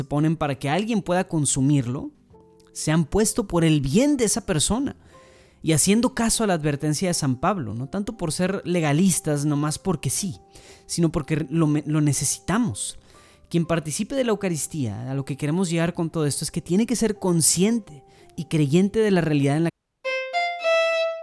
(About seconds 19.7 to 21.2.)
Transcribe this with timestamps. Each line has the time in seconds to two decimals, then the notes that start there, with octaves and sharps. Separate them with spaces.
20.05 C5
20.33 F5
20.62 E5